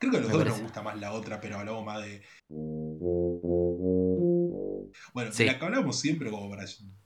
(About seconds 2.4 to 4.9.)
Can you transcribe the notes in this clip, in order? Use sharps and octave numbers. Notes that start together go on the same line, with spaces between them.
D#2
F2
F2
F#2
F3
G1